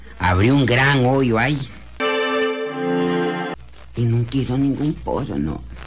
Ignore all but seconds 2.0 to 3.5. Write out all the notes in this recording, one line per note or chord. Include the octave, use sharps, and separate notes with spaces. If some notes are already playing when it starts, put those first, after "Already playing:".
Already playing: C4 A4 D5
D3 F3 C4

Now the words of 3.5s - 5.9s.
y nunca hizo ningún pozo, no.